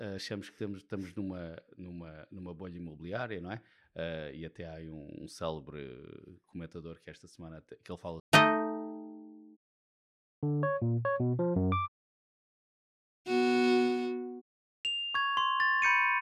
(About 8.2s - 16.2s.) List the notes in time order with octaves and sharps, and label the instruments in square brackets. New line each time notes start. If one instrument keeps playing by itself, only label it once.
[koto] A3 D#4 G4 D#5
[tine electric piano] D3
C#5
A#2
C#5
B2
F3
F#2
D6
[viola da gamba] B3 F#4
[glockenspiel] F7
C#6 G#6
C6
A6
B5 G6 C#7 D#7